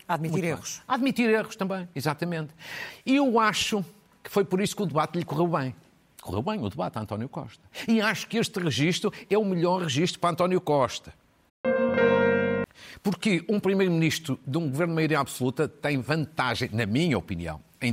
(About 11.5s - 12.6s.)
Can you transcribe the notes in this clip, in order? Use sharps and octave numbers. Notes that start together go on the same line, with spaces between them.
A#3 C5
G1
C5
A#4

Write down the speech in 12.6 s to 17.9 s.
Porque um primeiro-ministro de um governo de maioria absoluta tem vantagem, na minha opinião, em